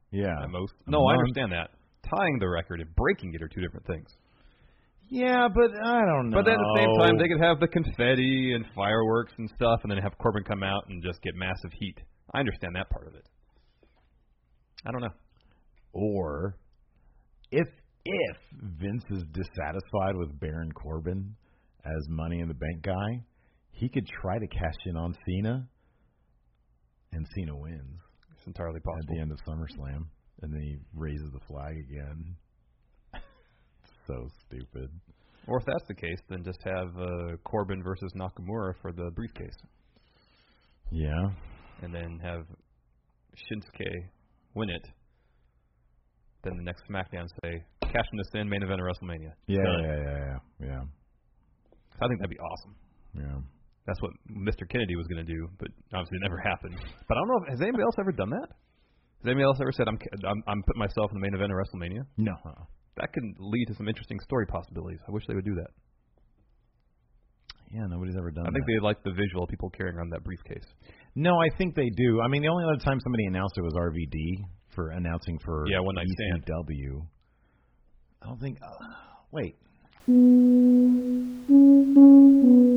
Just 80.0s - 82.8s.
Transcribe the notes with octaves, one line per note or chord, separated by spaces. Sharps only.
B3
C#4
C#4
B3